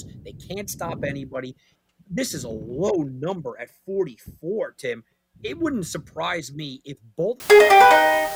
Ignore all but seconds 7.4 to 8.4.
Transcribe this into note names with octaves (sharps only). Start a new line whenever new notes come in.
G#4
D#4
G4
B4
D#4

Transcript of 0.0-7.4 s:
They can't stop anybody. This is a low number at 44, Tim it wouldn't surprise me if both